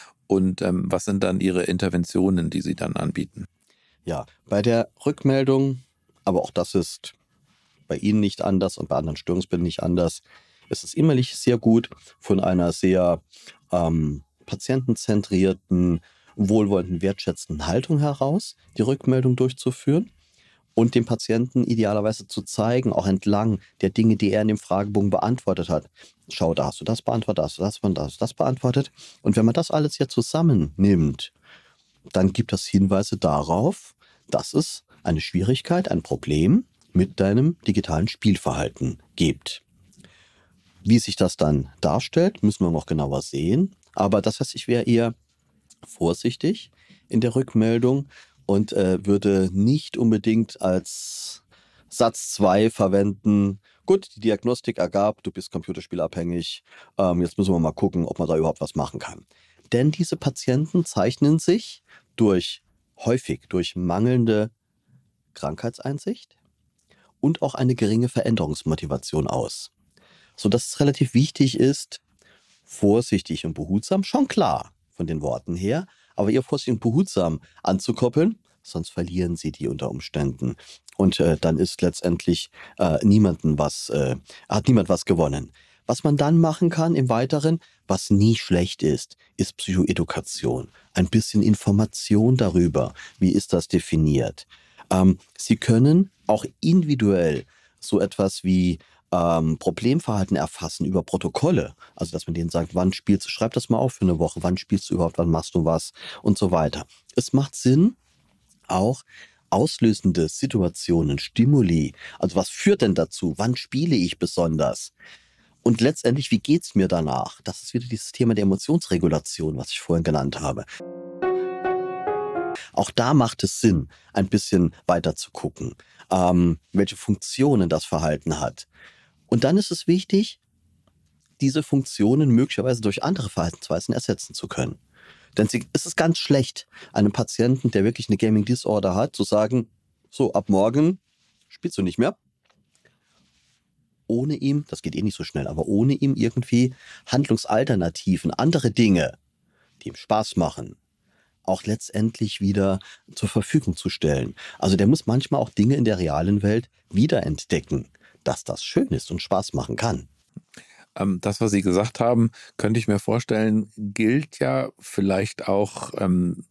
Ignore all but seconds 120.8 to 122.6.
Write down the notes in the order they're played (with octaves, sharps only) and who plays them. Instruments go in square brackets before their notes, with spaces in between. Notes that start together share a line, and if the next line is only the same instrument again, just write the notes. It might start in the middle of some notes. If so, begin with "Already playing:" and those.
Already playing: [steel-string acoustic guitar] F#2 F3
[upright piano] F#4
F#4
G#4
F4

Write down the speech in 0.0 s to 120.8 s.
Und ähm, was sind dann Ihre Interventionen, die Sie dann anbieten? Ja, bei der Rückmeldung, aber auch das ist bei Ihnen nicht anders und bei anderen Störungsbildern nicht anders, ist es innerlich sehr gut, von einer sehr ähm, patientenzentrierten, wohlwollenden, wertschätzenden Haltung heraus die Rückmeldung durchzuführen und dem Patienten idealerweise zu zeigen, auch entlang der Dinge, die er in dem Fragebogen beantwortet hat. Schau, da hast du das beantwortet, da hast du das, da hast du das beantwortet. Und wenn man das alles hier zusammennimmt, dann gibt das Hinweise darauf, dass es eine Schwierigkeit, ein Problem mit deinem digitalen Spielverhalten gibt. Wie sich das dann darstellt, müssen wir noch genauer sehen. Aber das heißt, ich wäre eher vorsichtig in der Rückmeldung und äh, würde nicht unbedingt als Satz 2 verwenden. Gut, die Diagnostik ergab, du bist computerspielabhängig. Ähm, jetzt müssen wir mal gucken, ob man da überhaupt was machen kann. Denn diese Patienten zeichnen sich durch häufig durch mangelnde Krankheitseinsicht und auch eine geringe Veränderungsmotivation aus. Sodass es relativ wichtig ist, vorsichtig und behutsam, schon klar von den Worten her, aber ihr und behutsam anzukoppeln, sonst verlieren sie die unter Umständen. Und äh, dann ist letztendlich äh, niemanden was, äh, hat niemand was gewonnen. Was man dann machen kann im Weiteren, was nie schlecht ist, ist Psychoedukation. Ein bisschen Information darüber, wie ist das definiert. Ähm, Sie können auch individuell so etwas wie ähm, Problemverhalten erfassen über Protokolle. Also, dass man denen sagt, wann spielst du, schreib das mal auf für eine Woche, wann spielst du überhaupt, wann machst du was und so weiter. Es macht Sinn, auch auslösende Situationen, Stimuli. Also, was führt denn dazu? Wann spiele ich besonders? Und letztendlich, wie geht's mir danach? Das ist wieder dieses Thema der Emotionsregulation, was ich vorhin genannt habe.